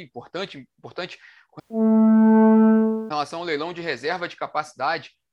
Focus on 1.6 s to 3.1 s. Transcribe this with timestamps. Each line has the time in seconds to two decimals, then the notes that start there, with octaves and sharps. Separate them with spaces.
1.73 A3